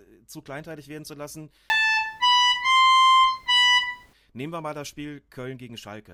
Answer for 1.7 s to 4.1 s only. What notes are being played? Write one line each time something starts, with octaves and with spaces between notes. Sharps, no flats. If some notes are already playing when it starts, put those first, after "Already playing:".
Already playing: A5
B5
C6
B5